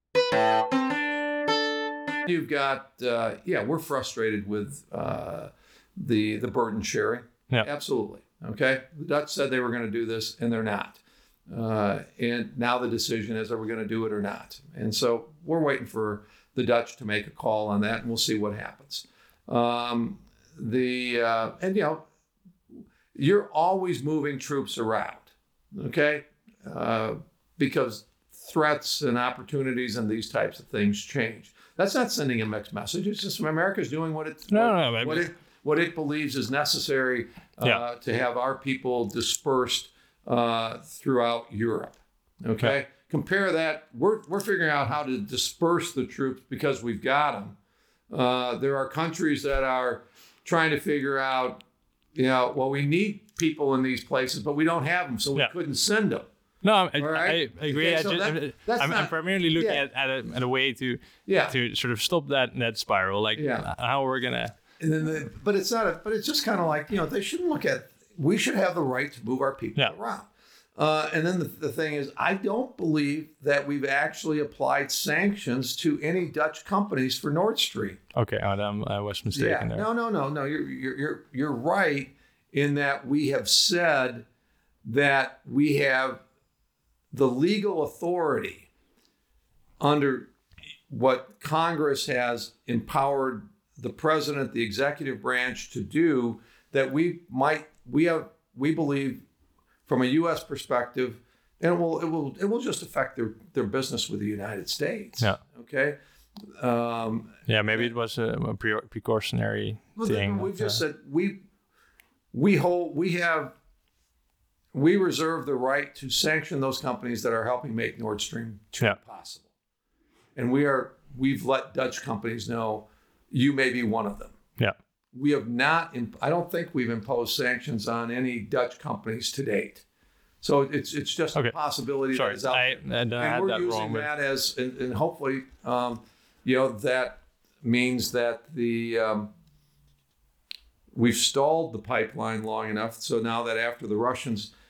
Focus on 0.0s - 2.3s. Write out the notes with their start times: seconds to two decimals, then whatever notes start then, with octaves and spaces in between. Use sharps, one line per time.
0.15 B4
0.32 A2
0.72 C4
0.90 D4
1.48 A4
2.07 D4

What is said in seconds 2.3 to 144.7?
you've got, uh, yeah, we're frustrated with uh, the the burden sharing. Yeah. Absolutely. Okay. The Dutch said they were going to do this, and they're not. Uh, and now the decision is, are we going to do it or not? And so we're waiting for the Dutch to make a call on that, and we'll see what happens. Um, the uh, and you know, you're always moving troops around. Okay. Uh, because threats and opportunities and these types of things change. That's not sending a mixed message. It's just America's doing what it No, what, no, no, what it what it believes is necessary uh, Yeah. to have our people dispersed uh, throughout Europe. Okay, compare that. We're we're figuring out how to disperse the troops because we've got them. Uh, there are countries that are trying to figure out, you know, well, we need people in these places, but we don't have them, so we Yeah. couldn't send them. No, I, All right. I agree. Okay, I so just, that- that's I'm, I'm not- primarily looking yeah. at, at, a, at a way to Yeah. to sort of stop that that spiral, like Yeah. how we're gonna. And then, the, but it's not. A, but it's just kind of like you know they shouldn't look at. We should have the right to move our people Yeah. around. Uh, and then the, the thing is, I don't believe that we've actually applied sanctions to any Dutch companies for Nord Stream. Okay, Adam, I was Yeah, mistaken there. no, no, no, no. You're you're you're you're right in that we have said that we have the legal authority under what Congress has empowered the president, the executive branch to do that we might we have we believe from a U.S. perspective, and it will it will it will just affect their their business with the United States. Yeah. Okay. Um, Yeah, maybe it was a, a pre- precautionary well, thing. We've just uh, said we we hold we have we reserve the right to sanction those companies that are helping make Nord Stream 2 Yeah. possible. And we are we've let Dutch companies know you may be one of them. yeah. We have not I don't think we've imposed sanctions on any Dutch companies to date. So it's it's just Okay. a possibility Sorry, that is out I, there. I, I and we're using wrong. That as and, and hopefully um, you know that means that the um, we've stalled the pipeline long enough so now that after the russians